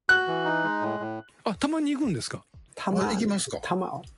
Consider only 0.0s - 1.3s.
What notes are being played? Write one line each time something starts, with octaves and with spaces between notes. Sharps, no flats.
F#4 F#6
E3
D#4
G#3
A2
A2